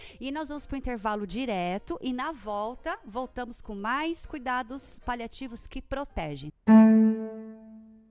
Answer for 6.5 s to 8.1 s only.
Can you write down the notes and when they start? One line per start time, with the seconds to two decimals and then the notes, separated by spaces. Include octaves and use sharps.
6.67 A3